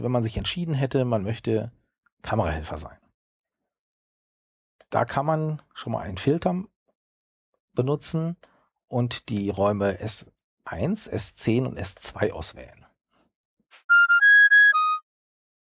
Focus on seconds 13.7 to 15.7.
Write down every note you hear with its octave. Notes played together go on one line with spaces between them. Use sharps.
F6
F6
G#6
G#6
D#6